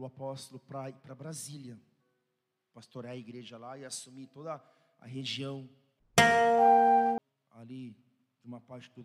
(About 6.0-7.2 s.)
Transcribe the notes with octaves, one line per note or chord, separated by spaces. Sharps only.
A#3
G5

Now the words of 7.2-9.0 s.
ali de uma parte do